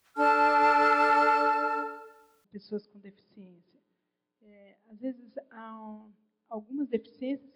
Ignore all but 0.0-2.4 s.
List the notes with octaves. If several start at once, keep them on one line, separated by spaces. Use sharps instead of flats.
D4 A4 A5 F6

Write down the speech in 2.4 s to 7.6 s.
pessoas com deficiência? é, às vezes há algumas deficiências